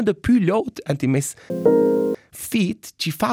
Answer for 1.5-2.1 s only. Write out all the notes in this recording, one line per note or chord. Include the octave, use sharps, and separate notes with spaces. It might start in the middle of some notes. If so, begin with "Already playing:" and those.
Already playing: F3 G#3 C4 C5
G#3 C4 D#4 A#4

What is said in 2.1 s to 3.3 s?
feet ci fa